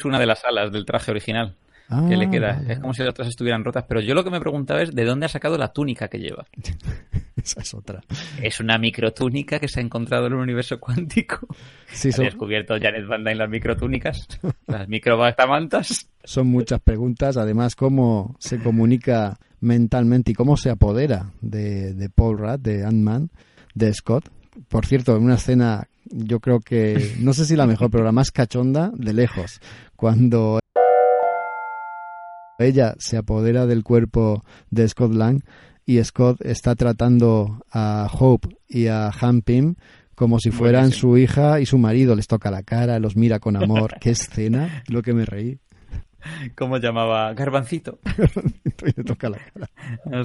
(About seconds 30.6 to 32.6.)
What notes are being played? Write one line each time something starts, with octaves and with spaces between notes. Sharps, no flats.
B4 D5 D#5 F5 F#5
F5 A5